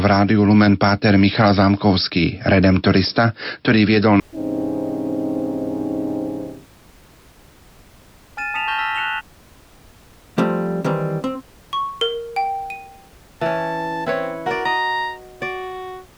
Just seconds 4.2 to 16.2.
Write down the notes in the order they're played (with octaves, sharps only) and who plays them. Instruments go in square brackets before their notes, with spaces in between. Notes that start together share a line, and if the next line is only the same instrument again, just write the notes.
[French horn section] G#2 C3 E3 C4 C#4 D#4
[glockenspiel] G#5 F6 A6 D#7 E7
A5 D#6 B6 C#7 E7 F7
A5 C#6 F6 G6 A#6 G7
E6 F6 A#6 B6
F#6 C#7 E7 F7 G7
[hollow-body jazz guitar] F3 G3 A3 C4
D#3 E3 G3 C4
C4
[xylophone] C#6
A#4
G5
D#7
[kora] E3 C#4 [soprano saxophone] A5
[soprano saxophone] C4 [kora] E4 B4 C#5
[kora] F#4 D5 [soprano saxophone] A#4
[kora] D#5 [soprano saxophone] A#5
[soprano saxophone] F#4 [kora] D5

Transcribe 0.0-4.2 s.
v rádiu Lumen Páter Michal Zámkovský, redemptorista, ktorý viedol